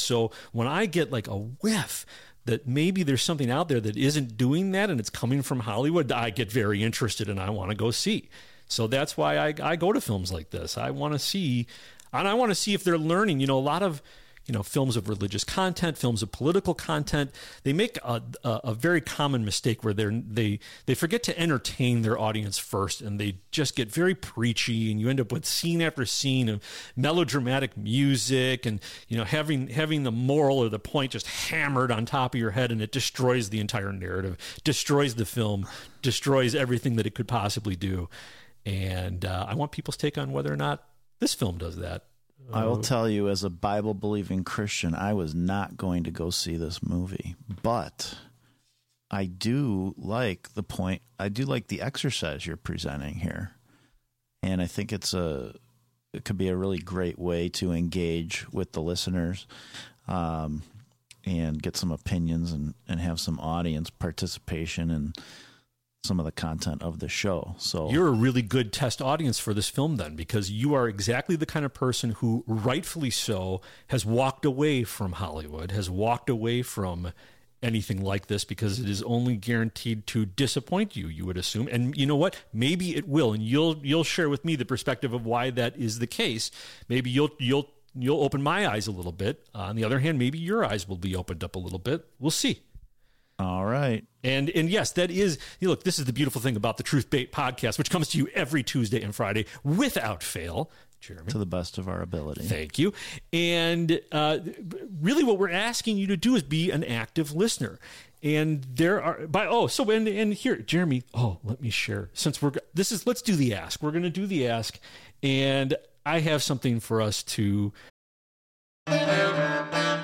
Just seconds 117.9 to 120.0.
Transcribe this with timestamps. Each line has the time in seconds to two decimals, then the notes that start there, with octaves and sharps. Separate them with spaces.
118.87 D#3 D4
119.06 D#3 F3 G3
119.34 D#2 D3
119.72 E3 A#3 D4